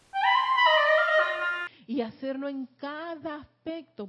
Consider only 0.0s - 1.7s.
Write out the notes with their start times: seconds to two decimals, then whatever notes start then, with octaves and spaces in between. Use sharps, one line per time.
0.15 G5
0.25 B5
0.35 C6
0.46 C6
0.57 B5
0.67 D#5
0.77 D5
0.88 D#5
0.98 F5
1.09 D#5
1.20 F4
1.40 F4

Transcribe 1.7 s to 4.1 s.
Y hacerlo en cada aspecto.